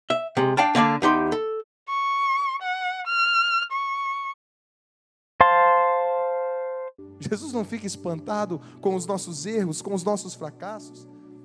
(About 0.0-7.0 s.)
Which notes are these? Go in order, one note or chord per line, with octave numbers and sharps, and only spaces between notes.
E5
C3 G#3
D4 F5 G5 A5
D3 A#3 C4 D4
E2 D#4 G4 C6
A4
C#6
F#5
F6
C#6
C5 F5 A5 C6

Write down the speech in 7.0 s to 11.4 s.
Jesus não fica espantado com os nossos erros, com os nossos fracassos.